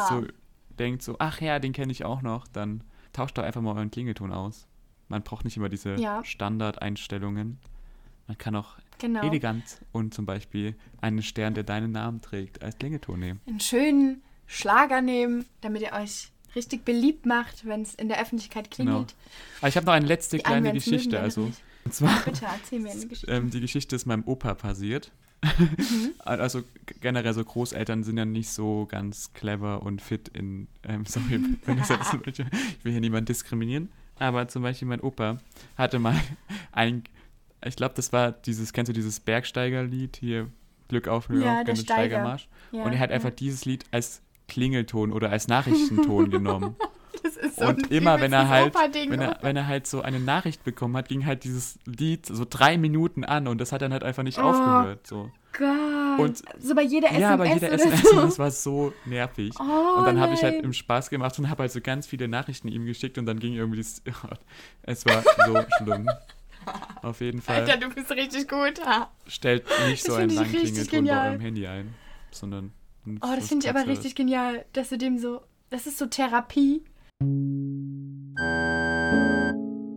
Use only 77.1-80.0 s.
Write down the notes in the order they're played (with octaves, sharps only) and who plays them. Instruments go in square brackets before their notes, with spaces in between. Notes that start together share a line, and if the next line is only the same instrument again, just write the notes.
[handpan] C#3
[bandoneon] E2 G6
[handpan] A3 C#4 G#4